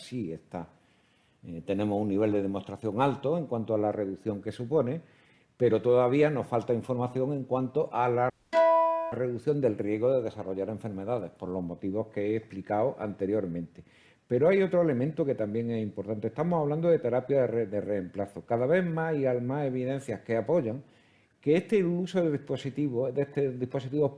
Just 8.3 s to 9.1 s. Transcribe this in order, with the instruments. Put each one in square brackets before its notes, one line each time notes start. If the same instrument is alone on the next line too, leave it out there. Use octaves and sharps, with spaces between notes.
[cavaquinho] E4 B4 B5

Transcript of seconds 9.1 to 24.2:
reducción del riesgo de desarrollar enfermedades, por los motivos que he explicado anteriormente. Pero hay otro elemento que también es importante. Estamos hablando de terapia de, reemplazo. Cada vez más hay más evidencias que apoyan que este uso de dispositivos, de este dispositivo